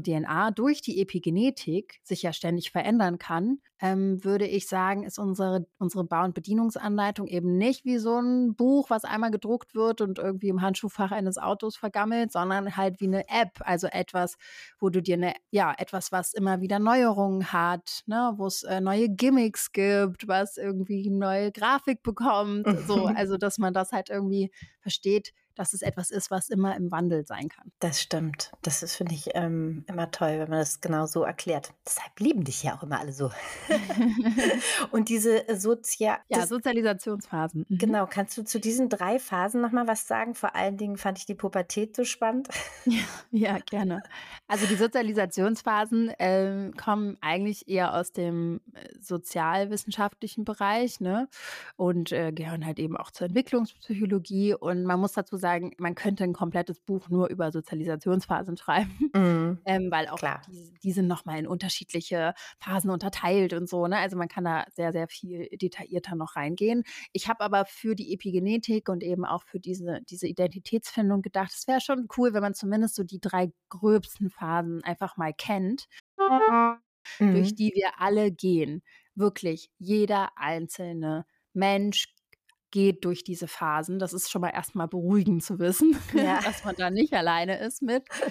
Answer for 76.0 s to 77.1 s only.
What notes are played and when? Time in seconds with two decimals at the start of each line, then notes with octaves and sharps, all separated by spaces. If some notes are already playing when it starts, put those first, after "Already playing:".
76.19 G4
76.29 C4
76.39 A4
76.50 A#3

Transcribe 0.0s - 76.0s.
DNA durch die Epigenetik sich ja ständig verändern kann, ähm, würde ich sagen, ist unsere, unsere Bau- und Bedienungsanleitung eben nicht wie so ein Buch, was einmal gedruckt wird und irgendwie im Handschuhfach eines Autos vergammelt, sondern halt wie eine App, also etwas, wo du dir eine, ja, etwas, was immer wieder Neuerungen hat, ne, wo es äh, neue Gimmicks gibt, was irgendwie neue Grafik bekommt, so, also dass man das halt irgendwie versteht, dass es etwas ist, was immer im Wandel sein kann. Das stimmt. Das ist, finde ich, ähm, immer toll, wenn man das genau so erklärt. Deshalb lieben dich ja auch immer alle so. und diese Sozia ja, Sozialisationsphasen. Mhm. Genau, kannst du zu diesen drei Phasen nochmal was sagen? Vor allen Dingen fand ich die Pubertät so spannend. Ja, ja gerne. Also die Sozialisationsphasen äh, kommen eigentlich eher aus dem äh, sozialwissenschaftlichen Bereich ne? und äh, gehören halt eben auch zur Entwicklungspsychologie. Und man muss dazu sagen, man könnte ein komplettes Buch nur über Sozialisationsphasen schreiben, mhm. ähm, weil auch Klar. die, die sind nochmal in unterschiedliche Phasen unterteilt und so. Ne? Also man kann da sehr, sehr viel detaillierter noch reingehen. Ich habe aber für die Epigenetik und eben auch für diese, diese Identitätsfindung gedacht, es wäre schon cool, wenn man zumindest so die drei gröbsten Phasen einfach mal kennt,